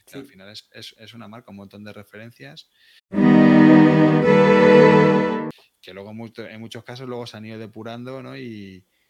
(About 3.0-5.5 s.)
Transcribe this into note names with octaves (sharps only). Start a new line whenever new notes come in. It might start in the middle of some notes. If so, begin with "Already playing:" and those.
D#3 G3 B3 D#4
D#3 G3 A#3 A4 B4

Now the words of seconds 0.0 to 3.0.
Al final es, es, una marca, un montón de referencias